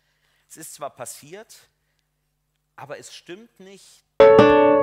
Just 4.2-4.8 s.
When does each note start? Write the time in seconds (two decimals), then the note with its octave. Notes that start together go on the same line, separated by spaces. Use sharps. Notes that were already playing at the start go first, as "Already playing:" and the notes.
Already playing: A4 C#5
4.39 D4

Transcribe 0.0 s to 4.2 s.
es ist zwar passiert, aber es stimmt nicht,